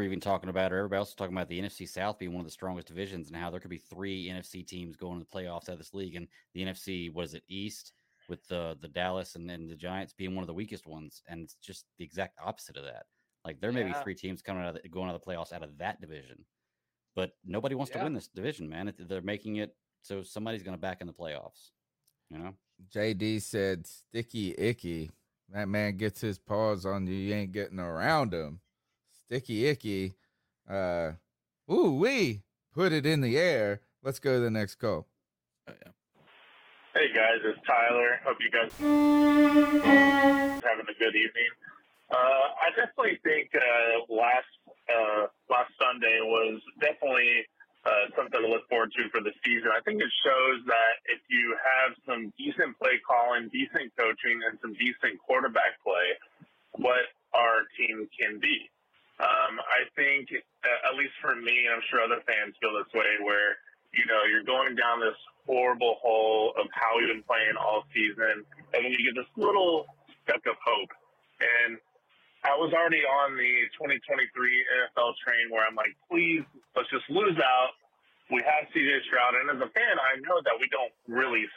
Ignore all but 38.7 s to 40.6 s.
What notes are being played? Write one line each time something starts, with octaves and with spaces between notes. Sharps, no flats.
D4
C#4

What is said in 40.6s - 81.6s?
are having a good evening. Uh, I definitely think uh, last uh, last Sunday was definitely uh, something to look forward to for the season. I think it shows that if you have some decent play calling, decent coaching, and some decent quarterback play, what our team can be. Um, I think, uh, at least for me, I'm sure other fans feel this way, where you know you're going down this horrible hole of how we've been playing all season, and then you get this little speck of hope. And I was already on the 2023 NFL train where I'm like, please, let's just lose out. We have CJ Stroud, and as a fan, I know that we don't really